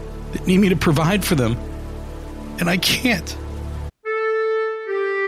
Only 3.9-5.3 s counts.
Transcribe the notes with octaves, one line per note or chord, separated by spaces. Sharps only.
A4
G4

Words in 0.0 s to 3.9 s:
that need me to provide for them, and I can't.